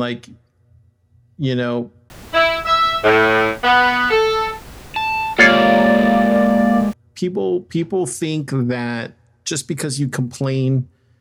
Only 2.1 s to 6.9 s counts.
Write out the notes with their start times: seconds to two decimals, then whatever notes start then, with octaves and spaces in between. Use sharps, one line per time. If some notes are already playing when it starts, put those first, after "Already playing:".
2.33 E4
2.65 E5
3.04 A2
3.64 B3
4.11 A4
4.96 A5
5.39 G#3 A#3 F4 G4 A4 C#5 D5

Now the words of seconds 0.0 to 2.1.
Like, you know,